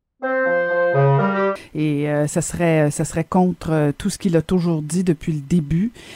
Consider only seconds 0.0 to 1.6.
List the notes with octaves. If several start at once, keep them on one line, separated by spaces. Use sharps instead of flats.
C4 C5
F3
F3
C#3
G3 A#4
G4